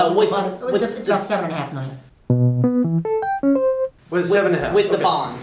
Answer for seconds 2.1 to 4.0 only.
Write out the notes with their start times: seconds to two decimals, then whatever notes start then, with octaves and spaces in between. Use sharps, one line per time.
2.30 B2
2.64 B3
2.84 E3
3.05 A4
3.22 G5
3.43 C#4
3.55 C5